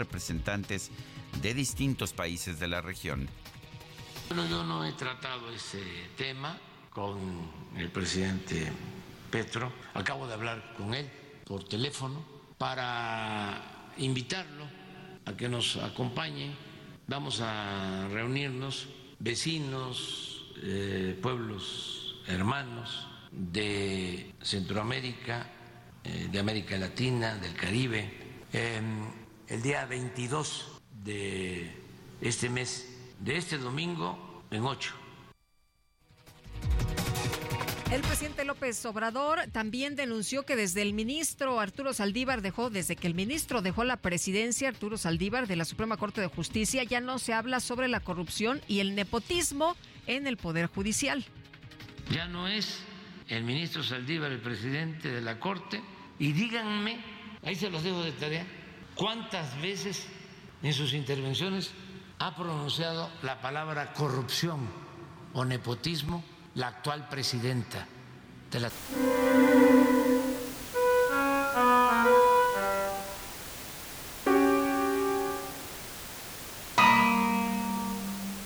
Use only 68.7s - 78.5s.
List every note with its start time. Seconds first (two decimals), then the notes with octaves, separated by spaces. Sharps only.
68.90 C4 D4 B4
70.75 B4
71.10 C#4
71.55 B3
71.89 A#3
72.05 B4
72.55 G3
74.26 C#4 F#4 G4
76.78 G3 A#3 B5 D#6